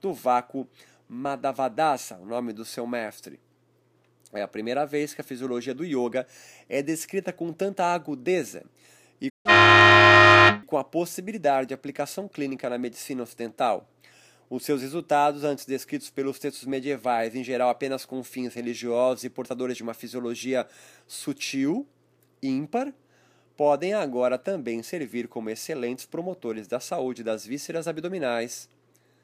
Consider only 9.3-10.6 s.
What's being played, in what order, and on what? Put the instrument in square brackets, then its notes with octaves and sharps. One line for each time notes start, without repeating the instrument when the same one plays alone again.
[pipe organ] G#2 F4 D#5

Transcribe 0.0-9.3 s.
do vácuo Madhavadasa, o nome do seu mestre. É a primeira vez que a fisiologia do yoga é descrita com tanta agudeza e